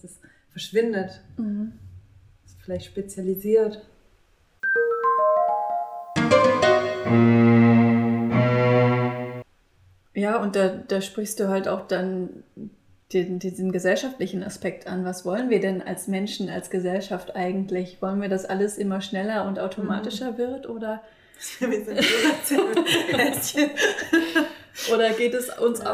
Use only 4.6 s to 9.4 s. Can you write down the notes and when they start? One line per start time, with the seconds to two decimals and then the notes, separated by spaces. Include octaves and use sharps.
4.63 G6
4.76 A#4
4.91 E6
5.04 C6
5.18 D#5
5.37 F5
5.48 G#5
5.70 F5
6.16 D#3 A#3
6.31 C5 D5
6.44 B3
6.62 F#4 D#5 F5
7.05 A#2
8.31 B2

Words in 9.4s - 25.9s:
Ja, und da, da sprichst du halt auch dann den, diesen gesellschaftlichen Aspekt an. Was wollen wir denn als Menschen, als Gesellschaft eigentlich? Wollen wir, dass alles immer schneller und automatischer wird oder, Wir sind so oder geht es uns Ja.